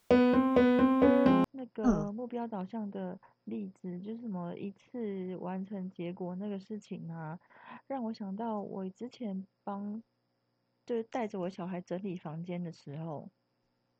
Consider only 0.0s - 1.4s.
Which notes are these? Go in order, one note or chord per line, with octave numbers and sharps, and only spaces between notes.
B3
C4
B3
C4
B3 C#4
F3 G#3 C4